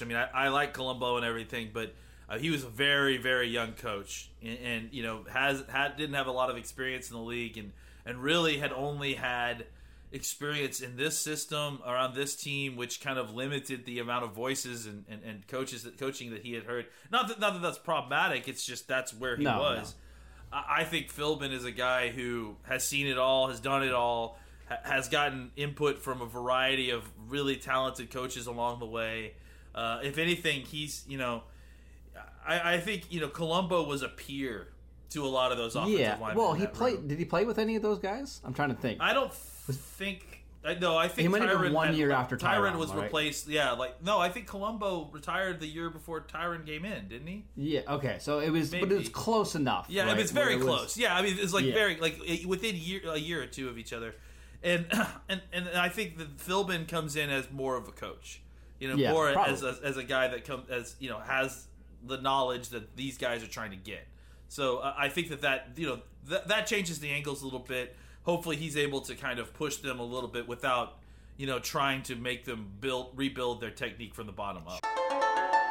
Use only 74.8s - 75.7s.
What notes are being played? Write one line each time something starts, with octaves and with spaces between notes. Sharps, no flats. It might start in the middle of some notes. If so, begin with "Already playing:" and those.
A4
C5
C#4
A4
F#3
A5